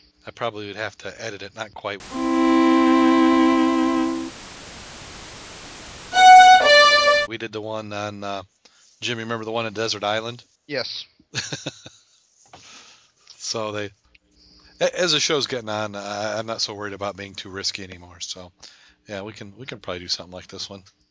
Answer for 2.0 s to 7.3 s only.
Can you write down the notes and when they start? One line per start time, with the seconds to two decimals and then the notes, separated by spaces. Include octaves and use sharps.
2.17 C4 E4
6.16 F#5
6.65 D5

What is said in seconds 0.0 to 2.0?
I probably would have to edit it. Not quite.